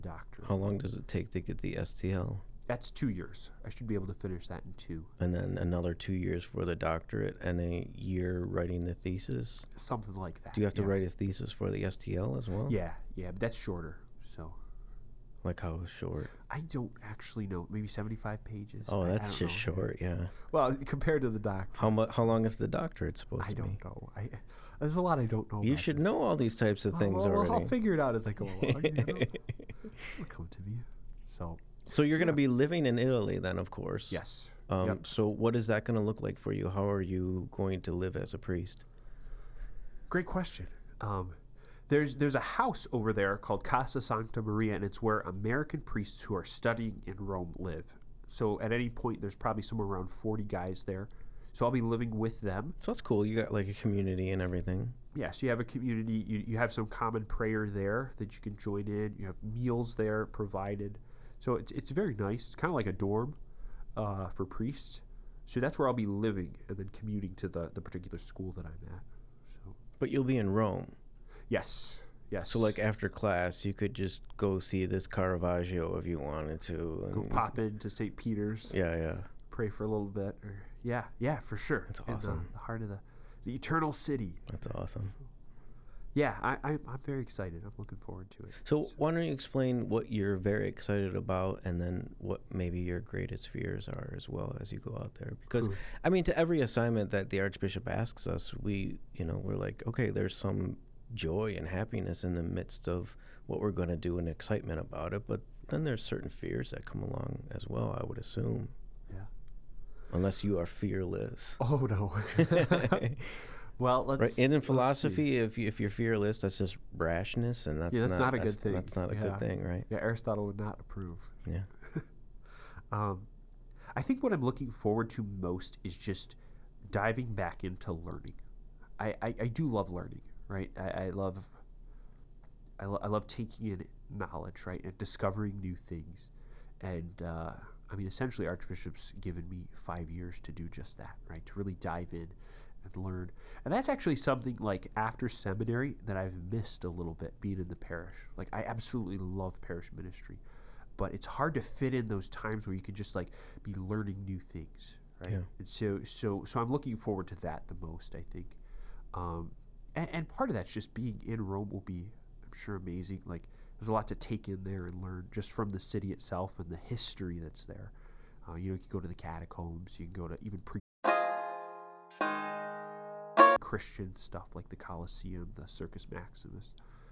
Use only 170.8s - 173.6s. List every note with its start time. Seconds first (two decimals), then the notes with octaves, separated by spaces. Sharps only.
171.04 F3 C4 F4 G#4 D#5
172.21 D#3 G#3 D#4
173.37 A#3 F4 A#4 C#5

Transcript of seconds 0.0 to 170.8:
doctorate. How long does it take to get the STL? That's two years. I should be able to finish that in two. And then another two years for the doctorate and a year writing the thesis. Something like that. Do you have to yeah. write a thesis for the STL as well? Yeah, yeah, but that's shorter. So Like how short? I don't actually know. Maybe 75 pages. Oh, I- that's just know. short. Yeah. Well, compared to the doctorate. How much? How long is the doctorate supposed I to be? I don't know. I, there's a lot I don't know. You should this. know all these types of things well, well, already. I'll figure it out as I go along. You know? It'll come to me. So so you're going to yeah. be living in Italy then, of course. yes. Um, Yep. So what is that going to look like for you? How are you going to live as a priest? Great question. Um, there's there's a house over there called Casa Santa Maria, and it's where American priests who are studying in Rome live. So at any point, there's probably somewhere around 40 guys there. So I'll be living with them. So that's cool. You got like a community and everything. Yeah, so you have a community. You, you have some common prayer there that you can join in. You have meals there provided. So it's, it's very nice. It's kind of like a dorm uh, for priests. So that's where I'll be living and then commuting to the, the particular school that I'm at. So But you'll be in Rome. Yes, yes. So like after class, you could just go see this Caravaggio if you wanted to. go pop into St. Peter's, Yeah, yeah. pray for a little bit, or yeah, yeah, for sure. That's In the- awesome. the heart of the the eternal city. That's awesome. Yeah, I, I I'm very excited. I'm looking forward to it. So why don't you explain what you're very excited about, and then what maybe your greatest fears are as well as you go out there? Because Cool. I mean, to every assignment that the Archbishop asks us, we you know we're like, okay, there's some joy and happiness in the midst of what we're going to do and excitement about it, but then there's certain fears that come along as well. I would assume, yeah. unless you are fearless. Oh no. well, let's. Right, and in philosophy, if you, if you're fearless, that's just rashness, and that's yeah, that's not, a good thing. That's not a Yeah. good thing, right? Yeah, Aristotle would not approve. Yeah. Um, I think what I'm looking forward to most is just diving back into learning. I, I, I do love learning, right? I, I love I, lo- I love taking in knowledge, right, and discovering new things. And uh, I mean, essentially, Archbishop's given me five years to do just that, right? To really dive in and learn. And that's actually something like after seminary that I've missed a little bit being in the parish. Like, I absolutely love parish ministry, but it's hard to fit in those times where you can just like be learning new things, right? Yeah. And so, so, so I'm looking forward to that the most, I think. Um, and, and part of that's just being in Rome will be, I'm sure, amazing. Like, there's a lot to take in there and learn just from the city itself and the history that's there. Uh, you know, you can go to the catacombs, you can go to even pre